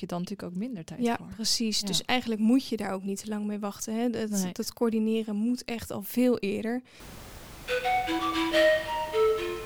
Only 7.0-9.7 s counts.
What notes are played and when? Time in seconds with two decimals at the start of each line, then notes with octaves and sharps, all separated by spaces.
7.68 B4
7.84 F#5
8.07 E4
8.20 D6
8.33 E4
8.52 D#5
8.86 A#5
9.12 A4
9.37 F4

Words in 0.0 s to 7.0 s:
je dan natuurlijk ook minder tijd Ja, voor. precies. Ja. Dus eigenlijk moet je daar ook niet te lang mee wachten. Hè. Dat, Nee. dat coördineren moet echt al veel eerder.